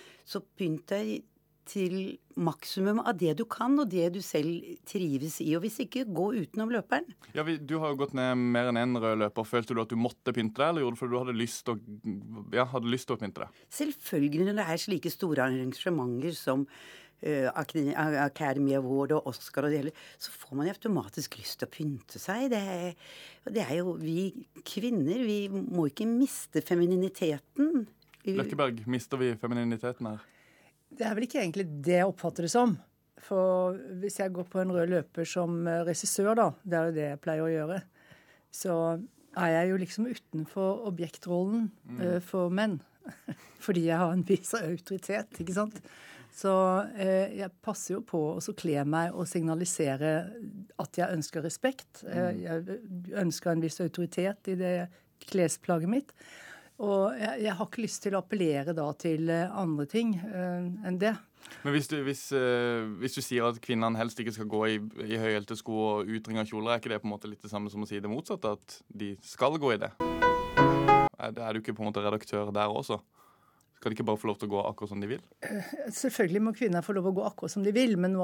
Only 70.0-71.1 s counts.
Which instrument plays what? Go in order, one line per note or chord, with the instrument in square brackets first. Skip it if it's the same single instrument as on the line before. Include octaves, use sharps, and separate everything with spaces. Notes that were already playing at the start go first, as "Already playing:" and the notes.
Already playing: [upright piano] E3 B3 E4 [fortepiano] B4
[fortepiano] B4
[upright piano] C#3 E3 C#4 E4 [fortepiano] B4
[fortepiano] G#4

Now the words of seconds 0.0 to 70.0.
så pynt deg til maksimum av det du kan, og det du selv trives i. Og hvis ikke, gå utenom løperen. Ja, Du har jo gått ned mer enn én en rød løper. Følte du at du måtte pynte deg, eller gjorde du fordi du hadde lyst til å, ja, å pynte deg? Selvfølgelig når det er slike store arrangementer som uh, Academy Award og Oscar og det hele, så får man automatisk lyst til å pynte seg. Det er, det er jo vi kvinner, vi må ikke miste femininiteten. Løkkeberg, mister vi femininiteten her? Det er vel ikke egentlig det jeg oppfatter det som. For hvis jeg går på en rød løper som eh, regissør, da, det er jo det jeg pleier å gjøre, så er jeg jo liksom utenfor objektrollen mm. uh, for menn. Fordi jeg har en viss autoritet, ikke sant. Så uh, jeg passer jo på å kle meg og signalisere at jeg ønsker respekt. Mm. jeg ønsker en viss autoritet i det klesplagget mitt. Og jeg, jeg, har ikke lyst til å appellere da til eh, andre ting uh, enn det. Men hvis du, hvis, uh, hvis du, sier at kvinnene helst ikke skal gå i, i høyhælte sko og utringa kjoler, er ikke det på en måte litt det samme som å si det motsatte? At de skal gå i det?